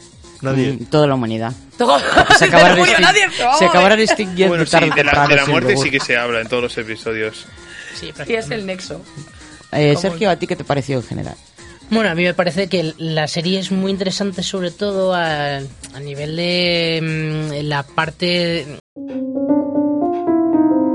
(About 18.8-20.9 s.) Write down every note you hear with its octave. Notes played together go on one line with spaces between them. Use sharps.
C#4
C4
C#4
D4
D4
D4
F4
E4
D#4
C4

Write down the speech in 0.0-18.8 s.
Nadie. Mm, Toda la humanidad. Todo- Se No acabarán, murió extin- extinguiendo Bueno, sí, tarde de la, de muerte sí que se habla en todos los episodios. Sí, Sí, es el nexo. Eh. Sergio, ¿a ti qué te pareció en general? Bueno, a mí me parece que la serie es muy interesante, sobre todo a, a nivel de mm, la parte